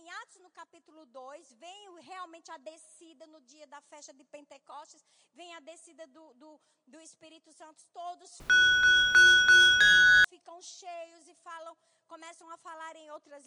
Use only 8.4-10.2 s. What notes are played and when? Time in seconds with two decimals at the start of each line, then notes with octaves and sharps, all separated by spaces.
8.50 F#6
8.83 F#6
9.15 F#6
9.48 F#6
9.81 G#6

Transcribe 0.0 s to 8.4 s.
Em Atos, no capítulo 2, vem realmente a descida no dia da festa de Pentecostes, vem a descida do, do, do, Espírito Santo, todos